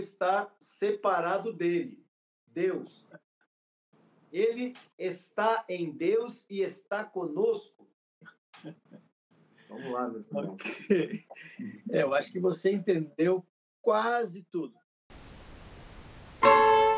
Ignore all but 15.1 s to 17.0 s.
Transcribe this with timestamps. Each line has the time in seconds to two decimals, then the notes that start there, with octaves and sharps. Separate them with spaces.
16.43 A4 C#5 C6